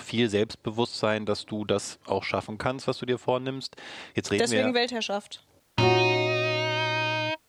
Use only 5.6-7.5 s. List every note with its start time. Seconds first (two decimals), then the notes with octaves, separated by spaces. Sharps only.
5.78 A#2 C#4 D#4 F4 F#4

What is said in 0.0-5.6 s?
viel Selbstbewusstsein, dass du das auch schaffen kannst, was du dir vornimmst. Jetzt reden Deswegen wir, Weltherrschaft.